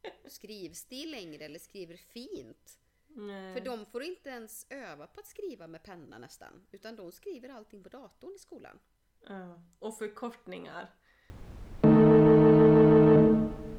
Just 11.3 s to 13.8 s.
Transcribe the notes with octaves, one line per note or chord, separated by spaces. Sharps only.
D#3 A3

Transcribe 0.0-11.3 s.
skrivstil längre eller skriver fint. Nej. För de får inte ens öva på att skriva med penna nästan. Utan de skriver allting på datorn i skolan. Ja. Och förkortningar.